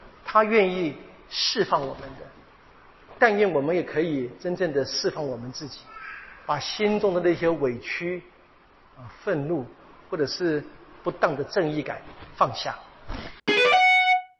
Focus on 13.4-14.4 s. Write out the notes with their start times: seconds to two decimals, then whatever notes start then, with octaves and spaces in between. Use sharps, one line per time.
13.49 G#4
13.57 B4
13.65 D5
13.74 F#5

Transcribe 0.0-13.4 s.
他愿意释放我们的，但愿我们也可以真正的释放我们自己，把心中的那些委屈、愤怒或者是不当的正义感放下，